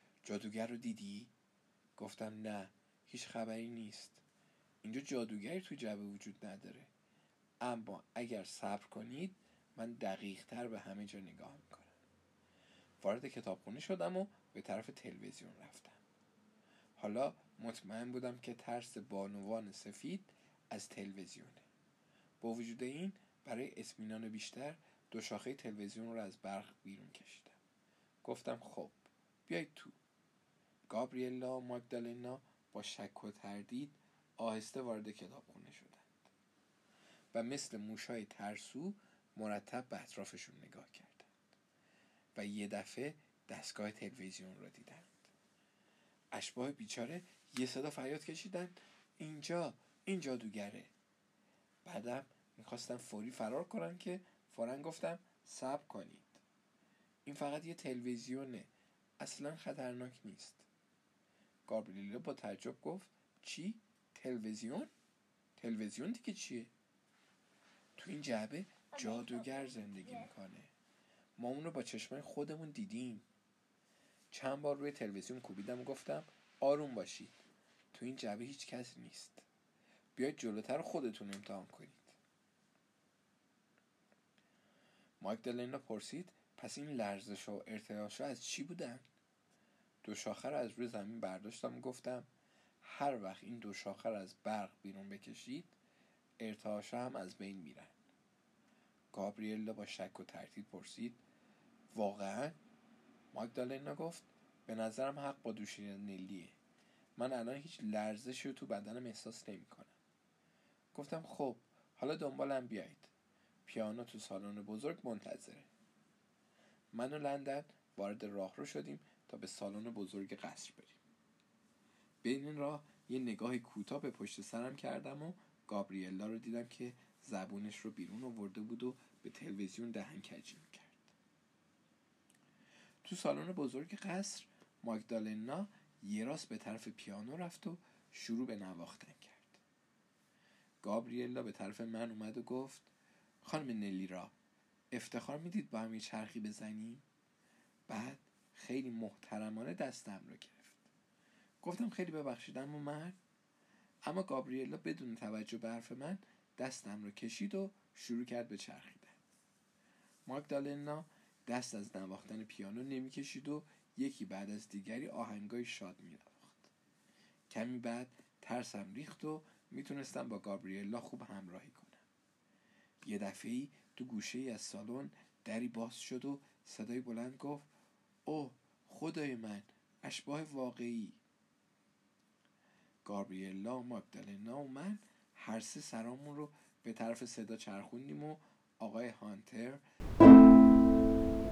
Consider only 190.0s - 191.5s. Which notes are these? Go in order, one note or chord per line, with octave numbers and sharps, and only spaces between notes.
A3 C4 E4